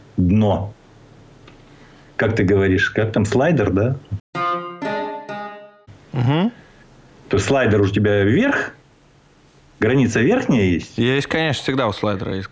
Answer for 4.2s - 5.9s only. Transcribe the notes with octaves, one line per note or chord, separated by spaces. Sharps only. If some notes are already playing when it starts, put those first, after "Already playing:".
F3
G#3 D4
G#3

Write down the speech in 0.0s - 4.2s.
дно. Как ты говоришь, как там слайдер, да?